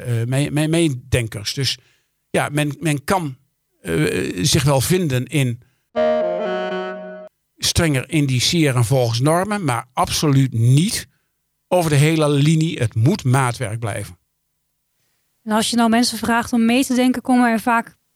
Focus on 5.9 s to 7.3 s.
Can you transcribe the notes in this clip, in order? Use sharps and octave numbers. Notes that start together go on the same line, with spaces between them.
A#3 D#5
F3
A3
F#3
F#3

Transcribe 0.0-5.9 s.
mijn, mijn meedenkers. Dus ja, men, men kan zich wel vinden in